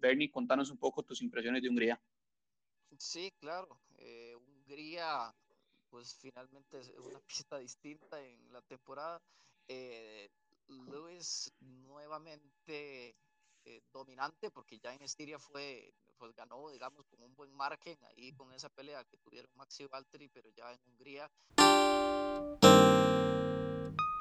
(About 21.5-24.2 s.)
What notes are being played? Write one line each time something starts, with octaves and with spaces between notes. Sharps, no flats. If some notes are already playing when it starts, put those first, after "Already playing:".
D4 F4 G4 D5 D6
G2 D#3 A#3 C4
D#6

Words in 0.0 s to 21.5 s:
Bernie, contanos un poco tus impresiones de Hungría. Sí, claro. Eh, Hungría, pues finalmente es una pista distinta en la temporada. Eh, Lewis nuevamente eh, dominante, porque ya en Estiria fue, pues ganó, digamos, con un buen margen ahí con esa pelea que tuvieron Maxi Valtteri, pero ya en Hungría